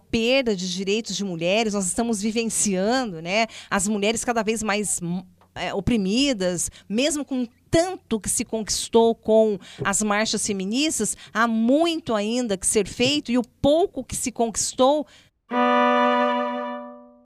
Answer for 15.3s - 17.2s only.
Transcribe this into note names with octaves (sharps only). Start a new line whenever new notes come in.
B3 D5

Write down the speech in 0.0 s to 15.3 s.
perda de direitos de mulheres, nós estamos vivenciando né, as mulheres cada vez mais é, oprimidas, mesmo com tanto que se conquistou com as marchas feministas, há muito ainda que ser feito e o pouco que se conquistou